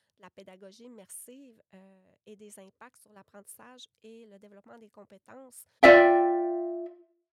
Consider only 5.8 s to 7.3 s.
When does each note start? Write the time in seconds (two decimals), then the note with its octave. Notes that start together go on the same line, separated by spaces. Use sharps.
5.83 F4 D5 E5 G5